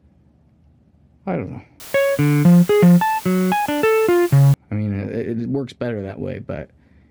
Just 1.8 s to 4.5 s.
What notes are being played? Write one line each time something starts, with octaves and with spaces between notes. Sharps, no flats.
C#5
D3
F3
G#4
F3
A5
F#3
G#5
D4
A4
F4
C#3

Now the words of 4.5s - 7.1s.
I mean, it, it, works better that way, but